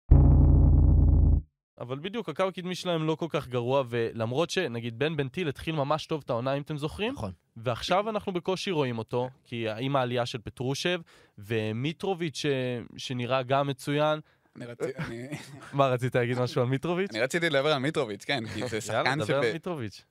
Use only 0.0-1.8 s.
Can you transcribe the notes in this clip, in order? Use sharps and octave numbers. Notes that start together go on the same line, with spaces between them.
G1 D#2 C#3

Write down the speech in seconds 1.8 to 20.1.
אבל בדיוק, הקו הקדמי שלהם לא כל כך גרוע, ולמרות שנגיד בן בן טיל התחיל ממש טוב את העונה, אם אתם זוכרים, נכון. ועכשיו אנחנו בקושי רואים אותו, כי עם העלייה של פטרושב, ומיטרוביץ' ש... שנראה גם מצוין. מה, רצית להגיד משהו על מיטרוביץ'? אני רציתי לדבר על מיטרוביץ', כן, כי זה יאללה, שחקן דבר על מיטרוביץ'.